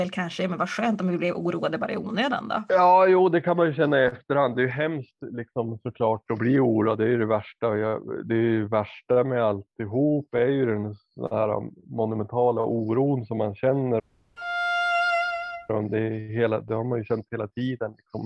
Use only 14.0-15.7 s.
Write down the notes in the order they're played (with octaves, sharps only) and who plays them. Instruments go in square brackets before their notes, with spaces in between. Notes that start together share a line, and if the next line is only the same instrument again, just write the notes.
[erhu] F5